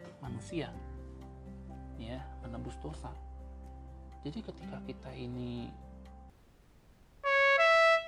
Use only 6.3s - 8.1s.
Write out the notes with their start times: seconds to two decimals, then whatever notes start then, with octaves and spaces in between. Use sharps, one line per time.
7.25 C#5
7.58 E5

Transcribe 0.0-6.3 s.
manusia, ya, menebus dosa. Jadi ketika kita ini